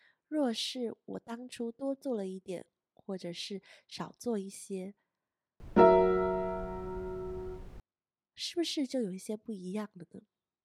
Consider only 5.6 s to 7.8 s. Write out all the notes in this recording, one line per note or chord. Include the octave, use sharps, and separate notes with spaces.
F#3 A#4 E5